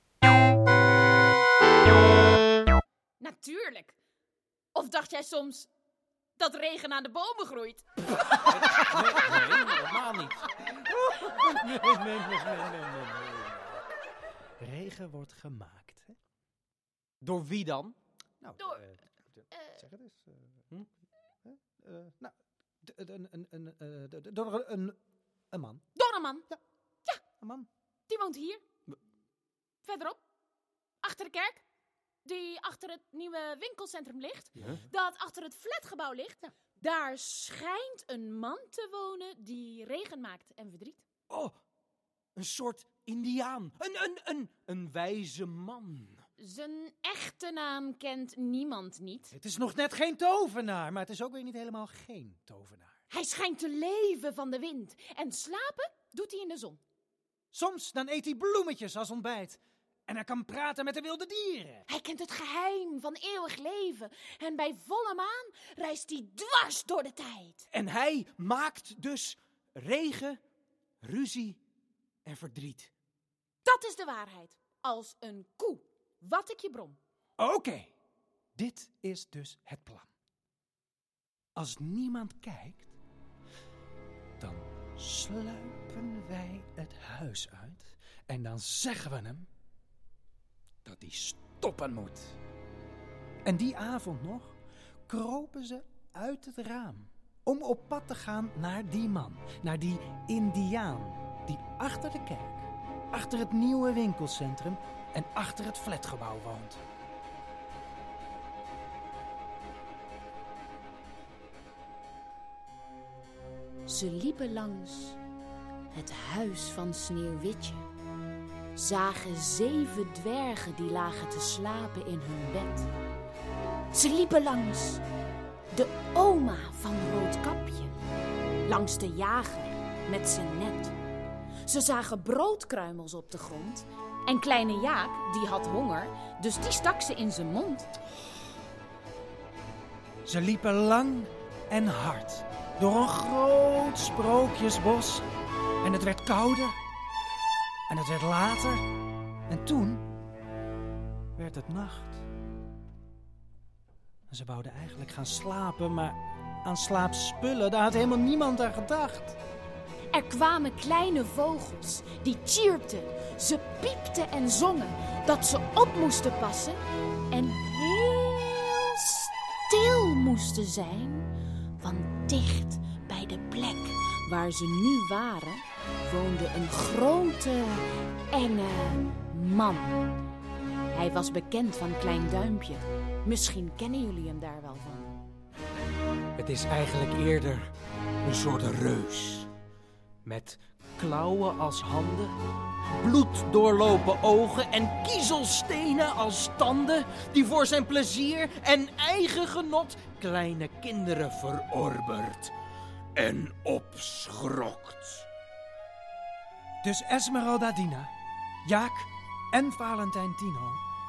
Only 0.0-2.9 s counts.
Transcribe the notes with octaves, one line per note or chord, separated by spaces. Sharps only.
A2 C4
C3 B4 F#5 C6
E2 G4 A4
F#2 A3
C2 E5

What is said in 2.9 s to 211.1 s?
natuurlijk. Of dacht jij soms dat regen aan de bomen groeit? Nee, nee, helemaal niet. Nee, nee, nee, nee, nee. Regen wordt gemaakt. Hè? Door wie dan? Nou, Door, eh, eh, zeg het eens. eh, Hm? Eh, nou, een, een, een, eh, door een, een man. Door een man, Een man. die woont hier. Verderop, achter de kerk. Die achter het nieuwe winkelcentrum ligt. Ja. Dat achter het flatgebouw ligt. Daar schijnt een man te wonen die regen maakt en verdriet. Oh, een soort indiaan. Een, een, een, een wijze man. Zijn echte naam kent niemand niet. Het is nog net geen tovenaar, maar het is ook weer niet helemaal geen tovenaar. Hij schijnt te leven van de wind. En slapen doet hij in de zon. Soms dan eet hij bloemetjes als ontbijt. En hij kan praten met de wilde dieren. Hij kent het geheim van eeuwig leven. En bij volle maan reist hij dwars door de tijd. En hij maakt dus regen, ruzie en verdriet. Dat is de waarheid. Als een koe. Wat ik je brom. Oké, dit is dus het plan. Als niemand kijkt, dan sluipen wij het huis uit en dan zeggen we hem dat hij stoppen moet. En die avond nog kropen ze uit het raam om op pad te gaan naar die man, naar die indiaan die achter de kerk, achter het nieuwe winkelcentrum en achter het flatgebouw woont. Ze liepen langs het huis van Sneeuwwitje. Zagen zeven dwergen die lagen te slapen in hun bed. Ze liepen langs de oma van Roodkapje. Langs de jager met zijn net. Ze zagen broodkruimels op de grond. En kleine Jaak, die had honger, dus die stak ze in zijn mond. Ze liepen lang en hard door een groot sprookjesbos. En het werd kouder. En het werd later. En toen werd het nacht. Ze wouden eigenlijk gaan slapen, maar aan slaapspullen, daar had helemaal niemand aan gedacht. Er kwamen kleine vogels die chirpten, ze piepten en zongen dat ze op moesten passen en heel stil moesten zijn. Want dicht bij de plek waar ze nu waren, woonde een grote, enge man. Hij was bekend van Klein Duimpje. Misschien kennen jullie hem daar wel van. Het is eigenlijk eerder een soort reus. Met klauwen als handen, bloed doorlopen ogen en kiezelstenen als tanden, die voor zijn plezier en eigen genot kleine kinderen verorbert en opschrokt. Dus Esmeralda Dina, Jaak en Valentijn Tino